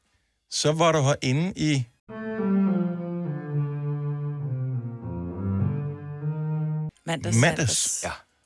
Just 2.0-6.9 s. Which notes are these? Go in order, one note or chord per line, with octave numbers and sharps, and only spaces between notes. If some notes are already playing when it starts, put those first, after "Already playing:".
A3
G3
F3
F3
D3
D3
C3
A#2
F2
G2
D3
D3
D#3